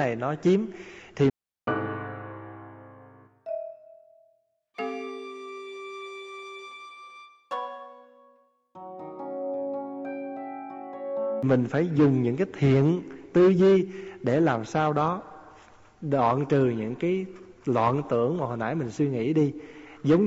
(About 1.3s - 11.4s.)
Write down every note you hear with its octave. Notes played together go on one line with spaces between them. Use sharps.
C2 G#2 A4 D6 F#6
D#5 E5
C4 G4 A4 F5 D6
B3 C#5
F#3
D#3
C#4
C#3
C#4
G5
E5
F#4
C#5
A3